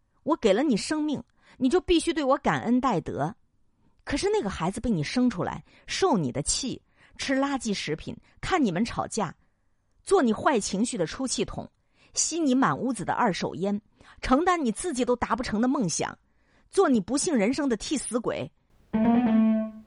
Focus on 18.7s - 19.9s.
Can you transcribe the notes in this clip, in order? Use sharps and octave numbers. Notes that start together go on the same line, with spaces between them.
A3
A#3
B3
A3